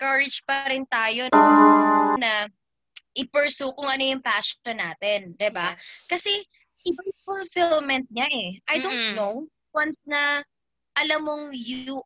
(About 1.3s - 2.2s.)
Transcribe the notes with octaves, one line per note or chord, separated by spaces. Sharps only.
G3 G#3 D4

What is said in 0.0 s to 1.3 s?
courage pa rin tayo